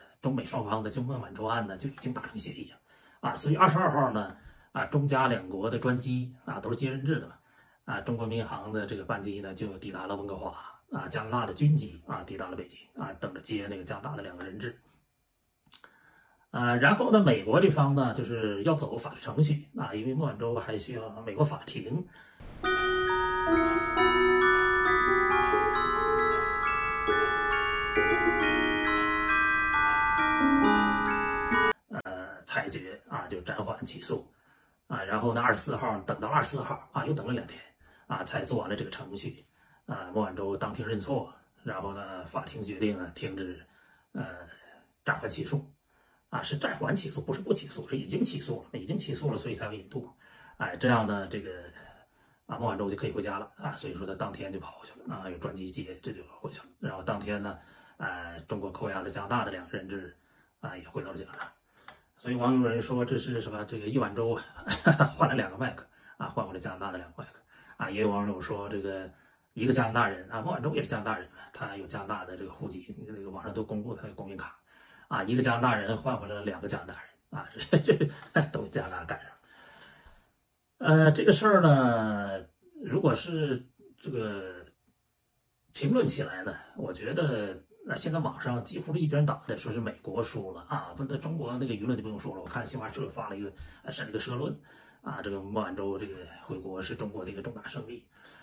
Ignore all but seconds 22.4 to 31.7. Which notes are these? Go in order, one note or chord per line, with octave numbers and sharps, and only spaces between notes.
F#4 D#6 F#6 A#6 D7 G7
A#5 D#6 G#6
E4
F4 E6 G#6 C#7
F4
F#4 B5 E6 A6 C#7
D6 F#6 A6
F#4 D#6 G#6 B6
G4
G#5 C#6 F6
G#4
C6 E6 G#6
A4
E6 G#6 B6
D6 F6 G#6 C#7 E7
G#4 D6 F#6 A6
C#6 F6 G#6 C#7 F7
G#4 F#6 B6 D7
F4
F4
D#4 C#6 F6 A#6 D#7 G7
C6 E6 G#6 B6
D6 G6 B6 D#7
A5 D6 F#6 B6
D#4 D6 F6 A#6 D7
C#4
G#3 G#5 B5 D#6 F#6
F6 G#6 C#7 E7
A3 B5 D6 F#6 A#6 C#7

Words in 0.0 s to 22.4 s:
中美双方的就孟晚舟案呢就已经达成协议了啊，所以二十二号呢啊，中加两国的专机啊都是接人质的嘛啊，中国民航的这个班机呢就抵达了温哥华啊，加拿大的军机啊抵达了北京啊，等着接那个加拿大的两个人质。啊，然后呢，美国这方呢就是要走法律程序啊，因为孟晚舟还需要美国法庭。